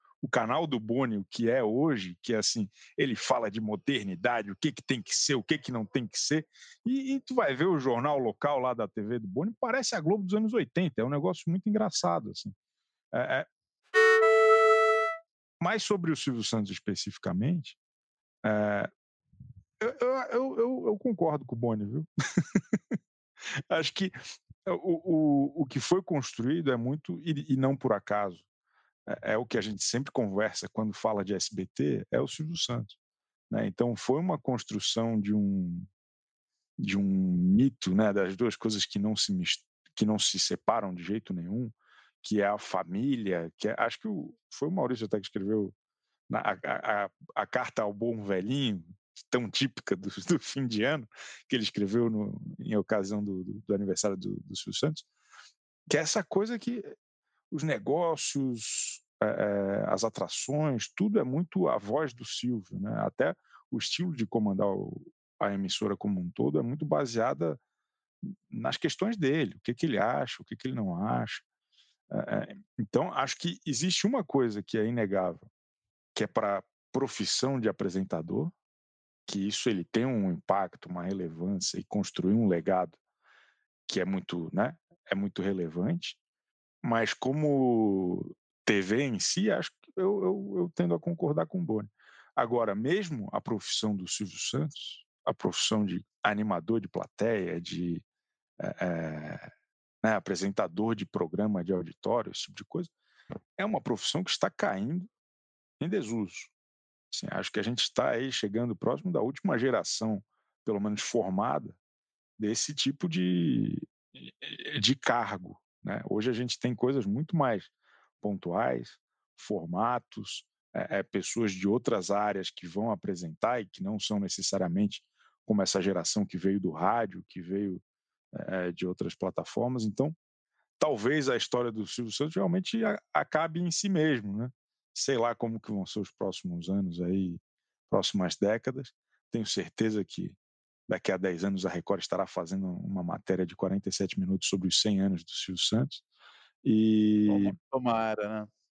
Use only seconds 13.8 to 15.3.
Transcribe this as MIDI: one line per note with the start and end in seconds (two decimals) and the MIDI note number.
13.94 14.16 66
13.94 14.99 69
14.22 15.15 76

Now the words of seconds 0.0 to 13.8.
o canal do Boni, o que é hoje, que é assim, ele fala de modernidade, o que, que tem que ser, o que, que não tem que ser, e, e tu vai ver o jornal local lá da TV do Boni, parece a Globo dos anos 80, é um negócio muito engraçado, assim. É, é,